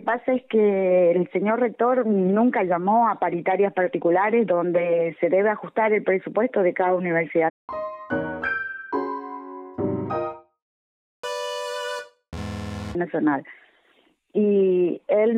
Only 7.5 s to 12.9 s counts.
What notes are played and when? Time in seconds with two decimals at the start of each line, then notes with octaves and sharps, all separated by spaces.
7.69 D#5 C6
8.10 E2 D#4 A#4 C#5 F#6
8.42 E6 G6 D7
8.92 C#4 F#4 G#4 B5 C6
9.78 E2 G#2 C3 F#3 G3
10.10 F4 A#4 D#5 G5 D#6
11.23 B4 D5 F#6
12.33 E2 G#2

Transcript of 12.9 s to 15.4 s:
nacional. Y él